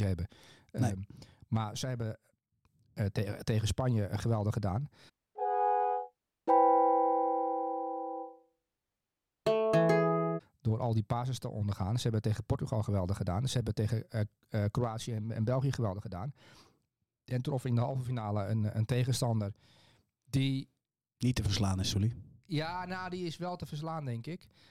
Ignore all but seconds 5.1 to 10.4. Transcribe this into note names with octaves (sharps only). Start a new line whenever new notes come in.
G#4 B4 F#5 G#5
E4 B4 C5 G5 G#5 B5
A3
E3
G#4